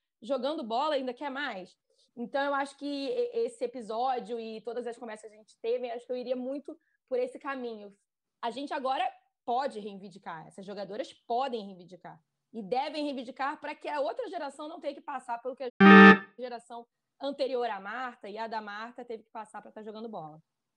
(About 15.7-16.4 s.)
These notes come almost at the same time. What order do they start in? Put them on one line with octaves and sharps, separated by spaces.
G3 D#4 A4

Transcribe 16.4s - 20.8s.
geração anterior à Marta e a da Marta teve que passar para estar jogando bola.